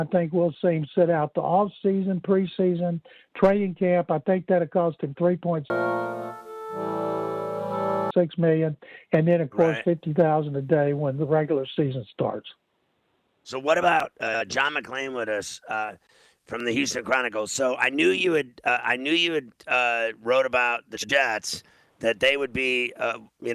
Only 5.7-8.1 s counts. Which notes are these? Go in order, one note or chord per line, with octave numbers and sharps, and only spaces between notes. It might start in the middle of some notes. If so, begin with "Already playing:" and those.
Already playing: A#2 F3 A3 A#4
A4
A4
A2 E3 G3
A4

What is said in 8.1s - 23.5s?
six million, and then of course right. fifty thousand a day when the regular season starts. So what about uh, John McClain with us? From the Houston Chronicle. So I knew you had uh, I knew you had uh, wrote about the Jets that they would be, uh, you